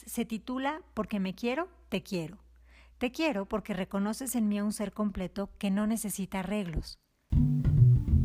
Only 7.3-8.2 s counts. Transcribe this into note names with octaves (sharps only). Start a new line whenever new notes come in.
D3 B3
F#2 D3
B2
D4
F1 E2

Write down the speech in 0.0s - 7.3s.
Se titula Porque me quiero, te quiero. Te quiero porque reconoces en mí a un ser completo que no necesita arreglos.